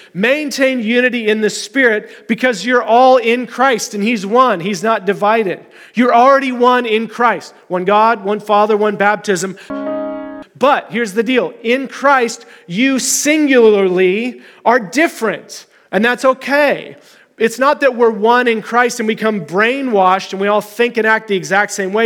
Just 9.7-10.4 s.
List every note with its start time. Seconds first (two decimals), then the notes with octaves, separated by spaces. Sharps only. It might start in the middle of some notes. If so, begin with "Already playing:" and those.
Already playing: G#3 C#4
9.86 D#4